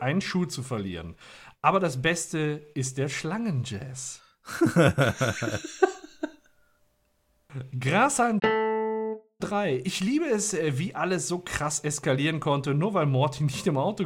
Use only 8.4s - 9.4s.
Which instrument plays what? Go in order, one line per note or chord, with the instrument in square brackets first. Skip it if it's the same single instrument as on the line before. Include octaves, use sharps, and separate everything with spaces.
[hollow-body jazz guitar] A3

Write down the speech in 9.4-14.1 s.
3. Ich liebe es, äh, wie alles so krass eskalieren konnte, nur weil Morty nicht im Auto